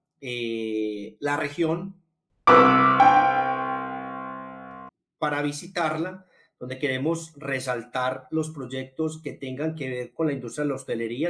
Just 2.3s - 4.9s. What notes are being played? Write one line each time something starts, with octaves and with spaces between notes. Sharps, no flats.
C2 B4 D6 E6 F#6
G5